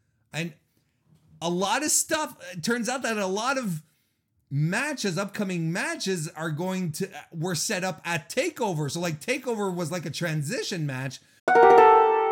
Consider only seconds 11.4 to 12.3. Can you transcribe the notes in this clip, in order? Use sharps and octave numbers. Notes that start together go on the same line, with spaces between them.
F#5
A#4
G4
A#4
A4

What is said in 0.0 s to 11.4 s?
And a lot of stuff. It turns out that a lot of matches, upcoming matches, are going to were set up at Takeover. So like Takeover was like a transition match,